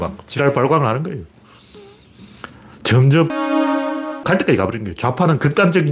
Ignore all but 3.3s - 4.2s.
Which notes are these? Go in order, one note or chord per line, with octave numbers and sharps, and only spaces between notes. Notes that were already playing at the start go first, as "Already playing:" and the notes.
Already playing: C#4 D#4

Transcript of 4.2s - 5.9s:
갈 때까지 가버린 거예요. 좌파는 극단적인